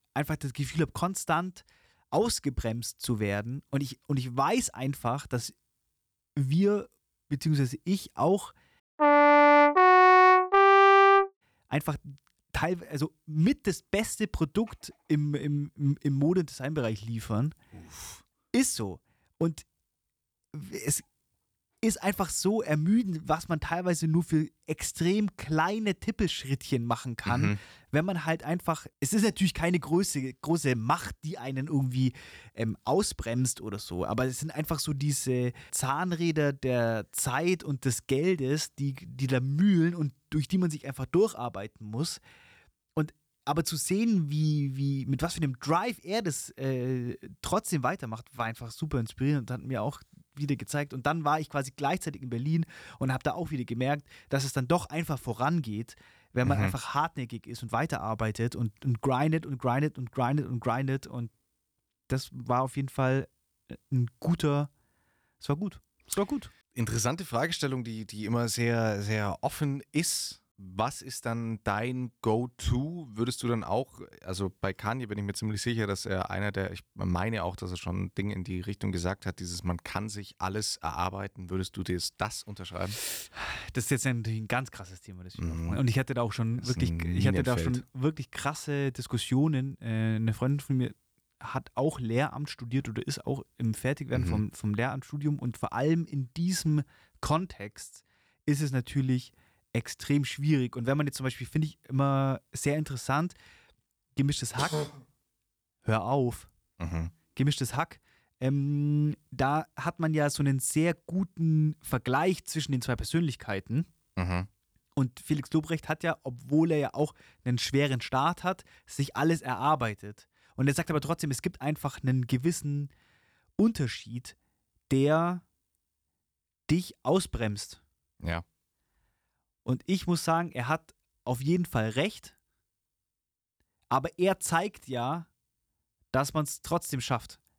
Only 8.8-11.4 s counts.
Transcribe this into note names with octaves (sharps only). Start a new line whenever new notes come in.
D4
F#4
G4